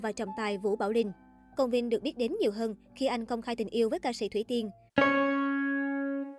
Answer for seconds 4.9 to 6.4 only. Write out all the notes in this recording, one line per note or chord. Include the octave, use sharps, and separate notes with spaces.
C#4 C#5